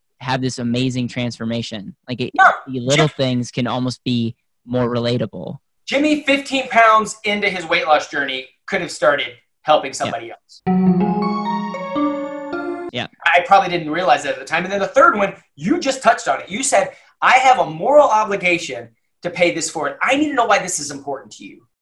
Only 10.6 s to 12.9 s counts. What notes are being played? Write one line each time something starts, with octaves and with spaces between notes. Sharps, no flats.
F#3
F3
G#3
C#6
A#5
C#5
D4
F4